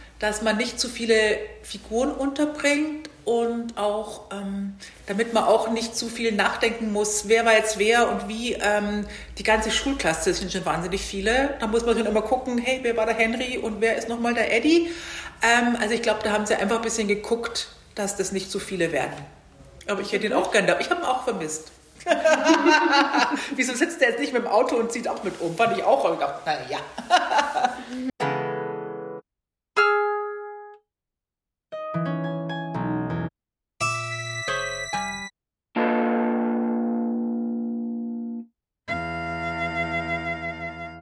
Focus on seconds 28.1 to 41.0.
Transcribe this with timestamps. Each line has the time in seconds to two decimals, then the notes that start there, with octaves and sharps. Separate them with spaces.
28.20 C#3 E3 G#3 B3 A4
29.77 G#4 E6 F6
31.72 D#5
31.94 E3
32.05 C#4
32.24 G#5
32.49 G#5
32.74 B1
33.10 E2
33.81 A#2 E5 D6 B6
34.48 F#1 G#4 C5 C#5
34.93 F1 G3 G#5
35.76 A#3 D4 F4 A4 B4 D#5
38.88 E2 F5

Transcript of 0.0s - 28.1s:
dass man nicht zu viele Figuren unterbringt und auch, ähm, damit man auch nicht zu viel nachdenken muss, wer war jetzt wer und wie. Ähm, die ganze Schulklasse, das sind schon wahnsinnig viele. Da muss man dann immer gucken, hey, wer war der Henry und wer ist nochmal der Eddie. Also ich glaube, da haben sie einfach ein bisschen geguckt, dass das nicht zu viele werden. Aber ich hätte ihn auch gern da. Ich habe ihn auch vermisst. Wieso sitzt der jetzt nicht mit dem Auto und zieht auch mit um? Fand ich auch. Und gedacht, naja.